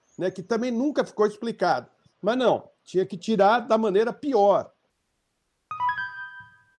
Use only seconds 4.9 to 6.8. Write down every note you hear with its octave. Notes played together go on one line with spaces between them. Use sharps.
D#6
B5
G#6
G6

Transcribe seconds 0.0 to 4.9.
né? que também nunca ficou explicado. Mas não, tinha que tirar da maneira pior,